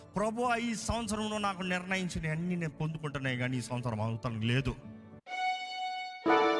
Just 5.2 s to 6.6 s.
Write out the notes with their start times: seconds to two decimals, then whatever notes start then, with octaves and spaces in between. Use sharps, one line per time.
5.30 F#5
6.26 E4 A4 A#4 D5 F#5